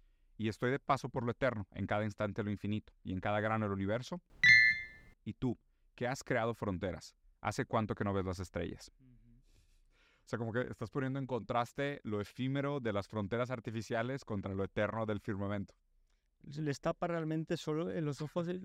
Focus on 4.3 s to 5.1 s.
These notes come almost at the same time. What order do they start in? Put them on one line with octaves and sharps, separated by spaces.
B6 A6 C7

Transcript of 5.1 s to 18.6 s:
Y tú, que has creado fronteras. ¿Hace cuánto que no ves las estrellas? O sea, como que estás poniendo en contraste lo efímero de las fronteras artificiales contra lo eterno del firmamento. Les tapa realmente solo en los ojos,